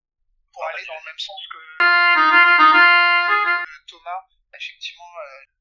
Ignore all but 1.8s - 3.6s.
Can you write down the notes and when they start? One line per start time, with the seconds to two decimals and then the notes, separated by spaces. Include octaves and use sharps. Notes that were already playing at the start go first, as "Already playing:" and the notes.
Already playing: F4
2.16 D#4
2.31 F4
2.45 F4
2.59 D#4
2.73 F4
3.29 G#4
3.45 F4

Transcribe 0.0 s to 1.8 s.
Pour aller dans le même sens que